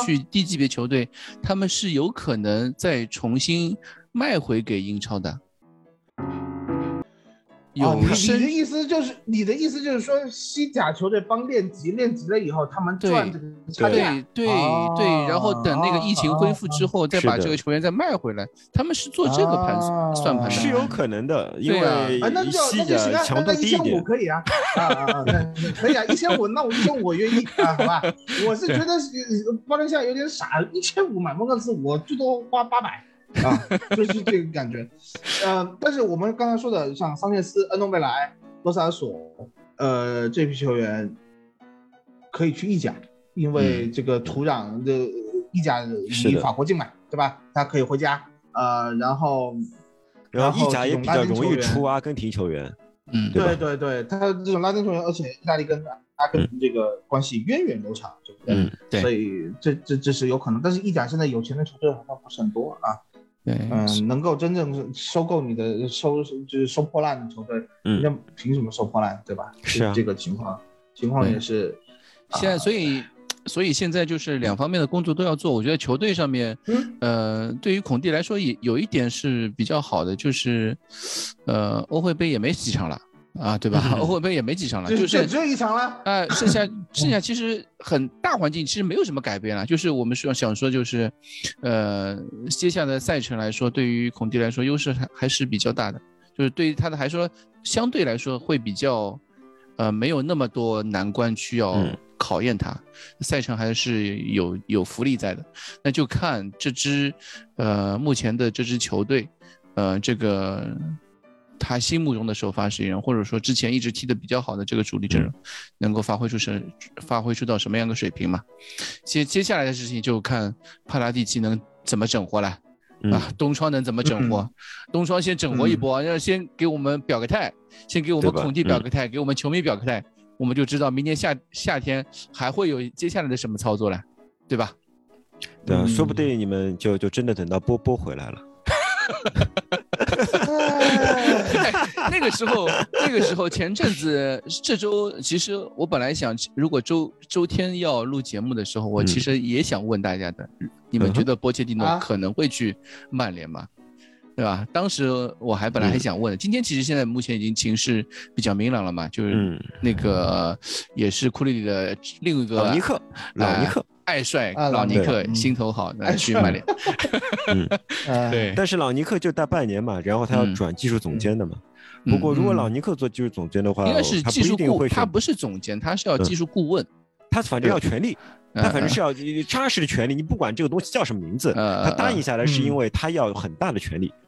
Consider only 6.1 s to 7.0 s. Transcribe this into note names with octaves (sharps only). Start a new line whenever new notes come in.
F2 C#3 F#3
F2 C#3 E3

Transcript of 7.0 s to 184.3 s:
有深你的意思就是，你的意思就是说，西甲球队帮练级，练级了以后，他们赚这个差价。对对哦对，然后等那个疫情恢复之后，再把这个球员再卖回来，他们是做这个盘啊算盘的。是有可能的，因为就西那就行啊，甲强度那一千五低一点。可以啊，啊啊可以啊，一千五，那我一千五我愿意啊，好吧？我是觉得巴伦西亚有点傻，一千五买蒙克斯，我最多花八百啊，就是这个感觉。呃，但是我们刚才说的，像桑切斯、恩东贝莱、罗萨尔索，呃，这批球员可以去意甲，因为这个土壤的意甲离是法国近嘛，对吧？他可以回家，呃，然后。然后意甲也比较容易出阿根廷球员，嗯，对对对对，他这种拉丁球员，而且意大利跟阿根廷这个关系源远流长，对不对？嗯，对所以这这这是有可能，但是意甲现在有钱的球队好像不是很多啊，对，嗯，能够真正收购你的收就是收破烂的球队，嗯。人家凭什么收破烂，对吧？是啊。这个情况情况也是，现在所以所以现在就是两方面的工作都要做。我觉得球队上面，嗯。呃，对于孔蒂来说也有一点是比较好的，就是，呃，欧会杯也没几场了啊，对吧？欧会杯也没几场了，就就是只有一场了，呃，剩下 剩下其实很大环境其实没有什么改变了，就是我们说想说就是，呃，接下来的赛程来说，对于孔蒂来说优势还还是比较大的，就是对于他的还说相对来说会比较，呃，没有那么多难关需要嗯考验他，赛程还是有有福利在的，那就看这支呃目前的这支球队，呃这个。他心目中的首发十一人，或者说之前一直踢得比较好的这个主力阵容，能够发挥出什发挥出到什么样的水平嘛？接接下来的事情就看帕拉蒂奇能怎么整活了。嗯啊，东窗能怎么整活？东窗先整活一波，要先给我们表个态，先给我们孔蒂表个态，给我们球迷表个态，我们就知道明年夏夏天还会有接下来的什么操作了，对吧？对啊，嗯说不定你们就就真的等到波波回来了。那个时候，那个时候前阵子这周，其实我本来想，如果周周天要录节目的时候，我嗯。其实也想问大家的，你们觉得波切蒂诺啊。可能会去曼联吗？对吧？当时我还本来还嗯。想问，今天其实现在目前已经情势比较明朗了嘛，就是嗯，那个也是库里里的另一个老尼克，老尼克，爱帅啊老尼克克心头好，那爱去曼联。嗯，呃， 对，但是老尼克就待半年嘛，然后他要嗯。转技术总监的嘛。不过如果嗯老尼克做技术总监的话，应该是他不一技术顾，定会，他不是总监，他是要嗯技术顾问。他反正要权利，他反正嗯是要扎实的权利，你不管这个东西叫什么名字，呃他答应下来是因嗯为他要有很大的权利。